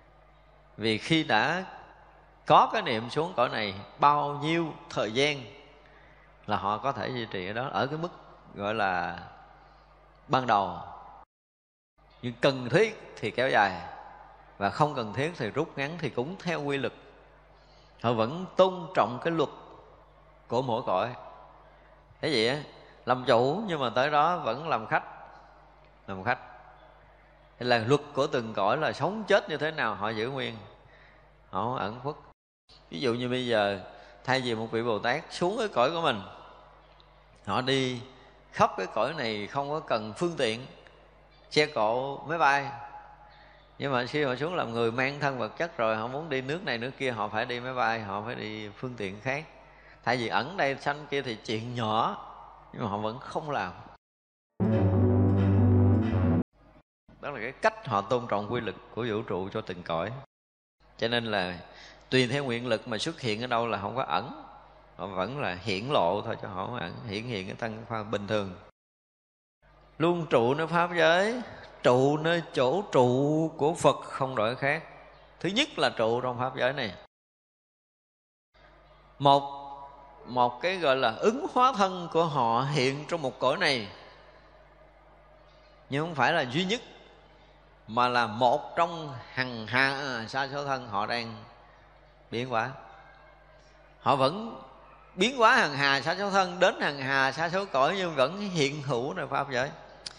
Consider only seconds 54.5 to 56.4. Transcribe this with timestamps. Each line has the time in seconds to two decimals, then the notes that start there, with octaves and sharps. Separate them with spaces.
54.60 A2 F#3
54.76 G2
54.92 G2 B3 F#4
55.09 G2
55.25 F#3
55.57 B3 F#4
55.91 A2
56.12 F#2
56.23 E3 B3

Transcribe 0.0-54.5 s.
Vì khi đã có cái niệm xuống cõi này bao nhiêu thời gian là họ có thể duy trì ở đó, ở cái mức, gọi là, ban đầu. Nhưng cần thiết thì kéo dài và không cần thiết thì rút ngắn thì cũng theo quy luật họ vẫn tôn trọng cái luật của mỗi cõi. Thế vậy á, làm chủ nhưng mà tới đó vẫn làm khách làm khách. Hay là luật của từng cõi là sống chết như thế nào, họ giữ nguyên, họ ẩn khuất. Ví dụ như bây giờ, thay vì một vị bồ tát xuống cái cõi của mình, họ đi khắp cái cõi này không có cần phương tiện xe cộ máy bay nhưng mà khi họ xuống làm người mang thân vật chất rồi, họ muốn đi nước này, nước kia, họ phải đi máy bay, họ phải đi phương tiện khác. Thay vì ẩn đây sanh kia thì chuyện nhỏ, nhưng mà họ vẫn không làm.